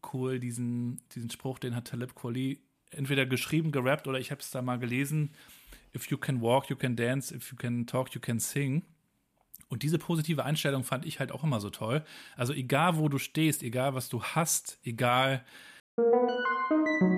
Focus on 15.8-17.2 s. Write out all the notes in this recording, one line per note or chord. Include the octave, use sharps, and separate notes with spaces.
A#3
B3
F#6
C6
D#4
B6
F#3